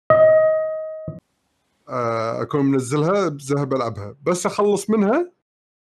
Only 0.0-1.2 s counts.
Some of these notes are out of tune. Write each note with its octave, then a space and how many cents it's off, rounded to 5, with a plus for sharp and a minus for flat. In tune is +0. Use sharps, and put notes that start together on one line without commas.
D#5 +20